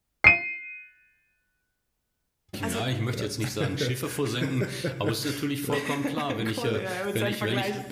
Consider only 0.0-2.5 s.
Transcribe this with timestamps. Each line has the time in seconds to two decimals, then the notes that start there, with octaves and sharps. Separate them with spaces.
0.24 C7 D#7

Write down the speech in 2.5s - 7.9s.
Ja, also, ich möchte jetzt nicht sagen Schiffe versenken, aber es ist natürlich vollkommen klar, wenn ich, äh, wenn, ich, wenn, ich,